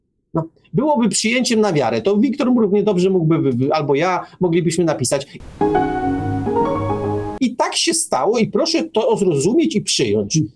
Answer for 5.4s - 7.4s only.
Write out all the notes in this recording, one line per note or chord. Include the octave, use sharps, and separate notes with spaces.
D#3 G#4 G#5
F#2 F#4 F#5
F#2
F#1
G#1
F#2
A#3 G#4 G#5
A#4 A#5
D#3 C#5 C#6
G#1 C#5 C#6
G#2 G#4 G#5
G#2 G#4 G#5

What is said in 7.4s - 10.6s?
I tak się stało, i proszę to zrozumieć i przyjąć.